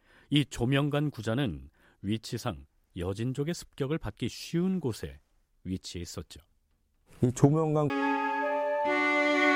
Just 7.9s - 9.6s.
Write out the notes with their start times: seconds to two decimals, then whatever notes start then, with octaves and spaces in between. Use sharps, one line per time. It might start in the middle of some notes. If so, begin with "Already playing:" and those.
Already playing: C#4 G#4
7.99 A5
8.42 D5
8.87 D4 F#4
9.31 F#4